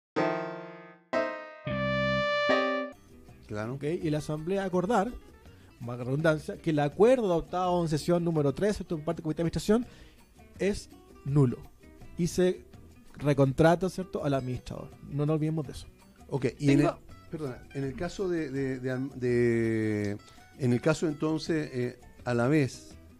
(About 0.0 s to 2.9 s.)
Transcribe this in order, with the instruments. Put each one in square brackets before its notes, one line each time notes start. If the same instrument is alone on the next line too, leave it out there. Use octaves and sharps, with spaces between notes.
[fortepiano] D#3 F3 E4
D#4 C5 E5
[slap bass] C2 C3 [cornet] D5
[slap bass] C4 [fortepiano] G4 C#5 D#5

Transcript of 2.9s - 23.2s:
Claro. ¿ok? Y la asamblea acordar, más redundancia, que el acuerdo adoptado en sesión número 3, ¿cierto? por parte del comité de administración, es nulo. Y se recontrata, ¿cierto?, al administrador. No nos olvidemos de eso. Ok, y en el, perdona, en el caso de, de- de- de- en el caso entonces eh, a la vez